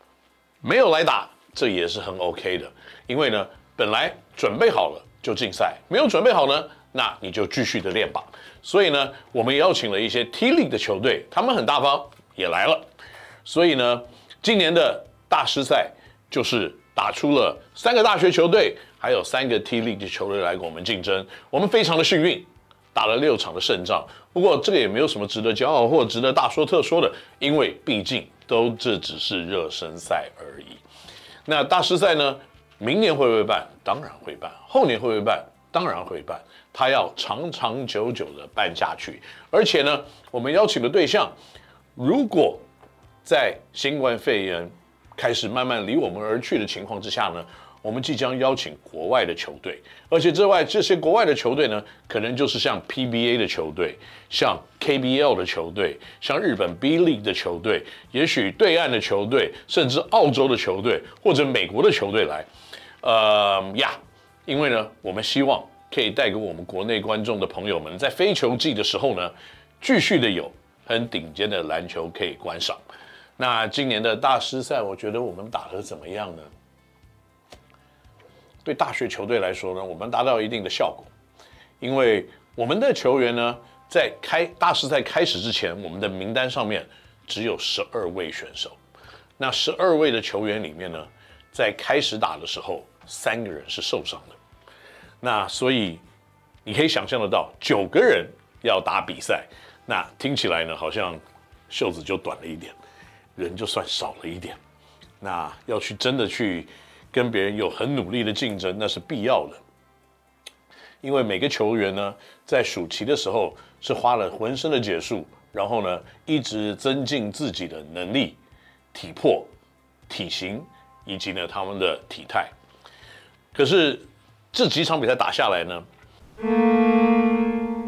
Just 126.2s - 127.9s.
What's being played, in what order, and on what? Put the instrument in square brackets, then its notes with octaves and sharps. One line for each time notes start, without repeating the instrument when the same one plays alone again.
[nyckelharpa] A3 A#3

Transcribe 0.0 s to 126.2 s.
没有来打，这也是很 OK 的。因为呢，本来准备好了就竞赛，没有准备好呢，那你就继续的练吧。所以呢，我们邀请了一些 T League 的球队，他们很大方，也来了。所以呢，今年的大师赛就是。打出了三个大学球队，还有三个 T 联赛球队来跟我们竞争，我们非常的幸运，打了六场的胜仗。不过这个也没有什么值得骄傲或值得大说特说的，因为毕竟都这只是热身赛而已。那大师赛呢？明年会不会办？当然会办。后年会不会办？当然会办。它要长长久久的办下去。而且呢，我们邀请的对象，如果在新冠肺炎。开始慢慢离我们而去的情况之下呢，我们即将邀请国外的球队，而且之外这些国外的球队呢，可能就是像 PBA 的球队，像 KBL 的球队，像日本 B League 的球队，也许对岸的球队，甚至澳洲的球队或者美国的球队来，呃呀，因为呢，我们希望可以带给我们国内观众的朋友们，在非球季的时候呢，继续的有很顶尖的篮球可以观赏。那今年的大师赛，我觉得我们打得怎么样呢？对大学球队来说呢，我们达到一定的效果，因为我们的球员呢，在开大师赛开始之前，我们的名单上面只有十二位选手。那十二位的球员里面呢，在开始打的时候，三个人是受伤的。那所以你可以想象得到，九个人要打比赛，那听起来呢，好像袖子就短了一点。人就算少了一点，那要去真的去跟别人有很努力的竞争，那是必要的。因为每个球员呢，在暑期的时候是花了浑身的解数，然后呢，一直增进自己的能力、体魄、体型以及呢他们的体态。可是这几场比赛打下来呢，